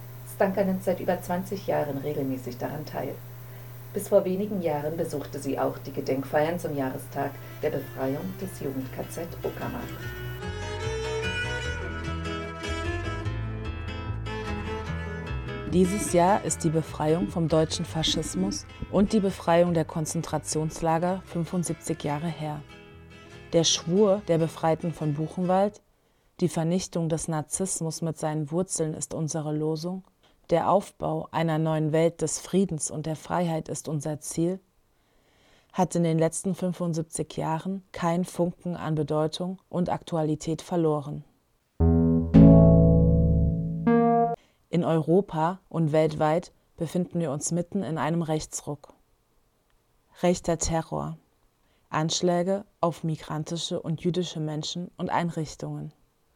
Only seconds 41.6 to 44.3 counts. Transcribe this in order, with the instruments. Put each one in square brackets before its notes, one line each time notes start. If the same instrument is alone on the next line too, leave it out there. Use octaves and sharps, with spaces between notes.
[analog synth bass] E2
[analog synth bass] D1 [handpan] E3 A3 C#4
[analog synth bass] A#3